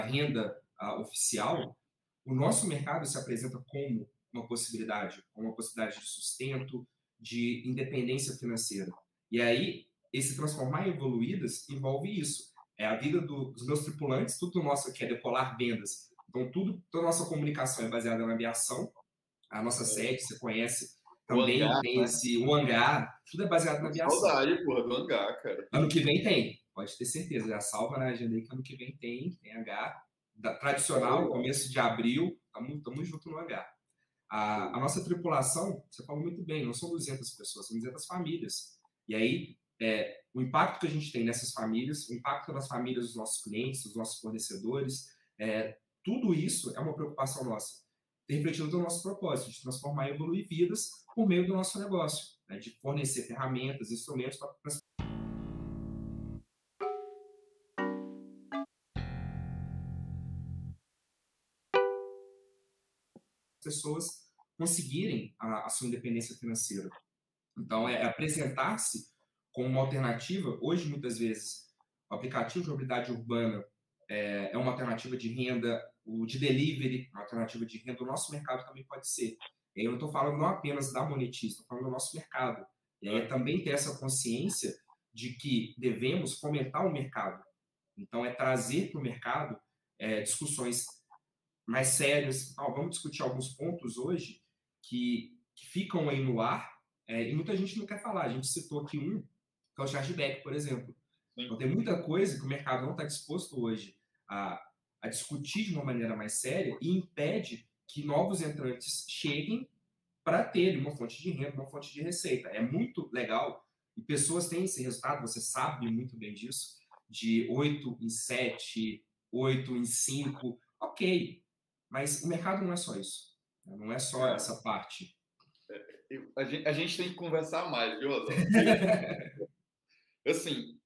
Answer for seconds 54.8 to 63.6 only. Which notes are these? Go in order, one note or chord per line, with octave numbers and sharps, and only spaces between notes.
D1 A1
G4 G#4 F#5
G3 C4 D4 F#4 A#4 B5
C#4 E5 D6
F1 E2 B2
G4 B4